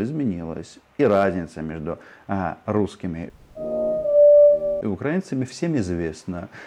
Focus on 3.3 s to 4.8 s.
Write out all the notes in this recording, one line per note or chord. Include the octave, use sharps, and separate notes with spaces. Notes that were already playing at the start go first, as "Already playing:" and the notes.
D#2 D3 F3 A#3 D#5
D5
D#2 D5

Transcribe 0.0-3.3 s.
изменилось. И разница между а, русскими